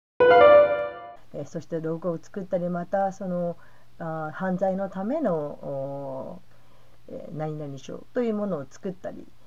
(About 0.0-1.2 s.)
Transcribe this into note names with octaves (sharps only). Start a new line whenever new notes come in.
B4
F5
D5